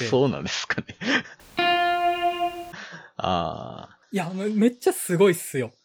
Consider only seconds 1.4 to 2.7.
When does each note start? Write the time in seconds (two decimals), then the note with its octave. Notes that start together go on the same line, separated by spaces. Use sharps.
1.59 F4